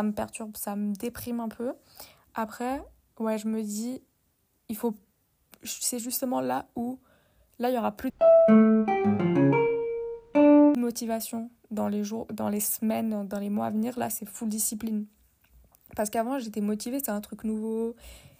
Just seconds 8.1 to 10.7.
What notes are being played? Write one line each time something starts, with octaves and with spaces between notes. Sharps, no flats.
E5
A3
G4
G#2
F3
C#3
A#4
D4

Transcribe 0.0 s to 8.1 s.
me perturbe, ça me déprime un peu. Après, ouais, je me dis, il faut. C'est justement là où. Là, il y aura plus